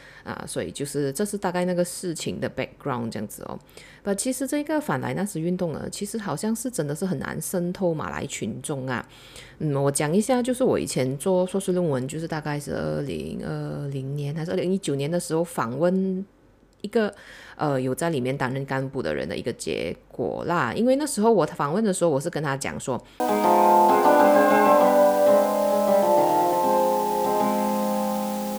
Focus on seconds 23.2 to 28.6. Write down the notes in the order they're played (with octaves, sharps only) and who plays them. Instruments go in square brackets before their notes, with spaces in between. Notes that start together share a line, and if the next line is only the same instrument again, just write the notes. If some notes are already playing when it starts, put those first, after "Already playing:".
Already playing: [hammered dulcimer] B3 D#4
G#3
F3
G#3 C4
B3 D4
G#3 C4
G#3 C4
G#3 C4
G3 B3
G3 B3
G#3 C4
G#3
G3
F3
D#3
F3
F3
F3
G#3 C4
G#3 C4
G#3 C4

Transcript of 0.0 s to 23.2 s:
啊，所以就是这是大概那个事情的 background 这样子哦。不，其实这个反莱纳斯运动呢，其实好像是真的是很难渗透马来群众啊。嗯，我讲一下，就是我以前做硕士论文，就是大概是二零二零年还是二零一九年的时候访问。一个呃有在里面担任干部的人的一个结果啦，因为那时候我访问的时候，我是跟他讲说，